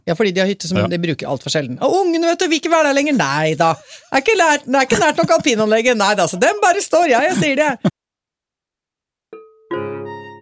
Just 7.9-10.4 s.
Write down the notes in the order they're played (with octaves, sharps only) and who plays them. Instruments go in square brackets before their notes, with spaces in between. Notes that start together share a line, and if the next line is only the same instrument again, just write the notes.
[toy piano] A4
[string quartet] G#2 C#3 [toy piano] F4 C5
[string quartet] A#5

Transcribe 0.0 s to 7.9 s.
Ja, fordi de har hytte som Ja. de bruker altfor sjelden. Og ungene vet du, vil ikke være der lenger. Nei da. Det er ikke, lært, det er ikke nært nok alpinanlegget. Nei da, så den bare står, ja, jeg sier det.